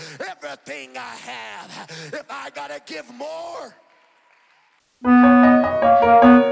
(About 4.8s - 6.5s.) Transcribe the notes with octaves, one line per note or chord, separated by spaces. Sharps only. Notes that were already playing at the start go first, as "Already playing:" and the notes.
B3 B4
C#5
D#5
D#5
A#3 C#5
A#3 A#4
B3 C#5